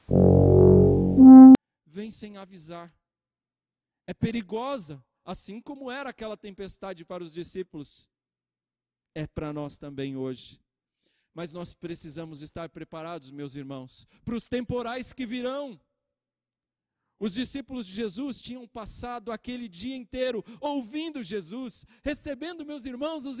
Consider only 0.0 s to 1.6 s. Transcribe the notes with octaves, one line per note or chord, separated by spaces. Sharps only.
F#1
C4